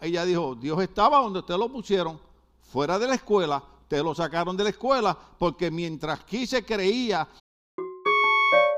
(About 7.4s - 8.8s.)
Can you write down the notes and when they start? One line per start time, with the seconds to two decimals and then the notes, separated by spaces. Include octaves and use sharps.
7.78 F#4
8.06 G#4 C#6
8.24 A5
8.52 C#5 D5 F5